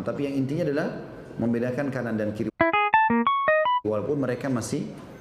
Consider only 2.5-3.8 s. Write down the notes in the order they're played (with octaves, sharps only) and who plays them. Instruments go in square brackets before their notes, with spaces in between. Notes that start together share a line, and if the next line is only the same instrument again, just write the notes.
[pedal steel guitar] E4
G#4
A5
A#3
C#6
D#5
B5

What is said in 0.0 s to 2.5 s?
Tapi yang intinya adalah membedakan kanan dan kiri.